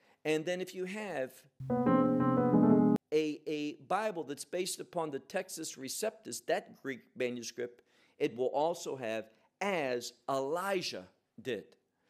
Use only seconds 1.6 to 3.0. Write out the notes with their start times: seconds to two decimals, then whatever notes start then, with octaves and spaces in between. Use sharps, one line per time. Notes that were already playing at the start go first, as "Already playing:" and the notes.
Already playing: C3
1.70 B3
1.86 F3 B3 C4 D4 G#4
2.03 C4
2.19 C3 C4
2.37 B3
2.53 F3 G#3 B3 D4 G#4
2.63 A3
2.69 G#3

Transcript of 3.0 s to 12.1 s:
a, a Bible that's based upon the Textus Receptus, that Greek manuscript, it will also have as Elijah did.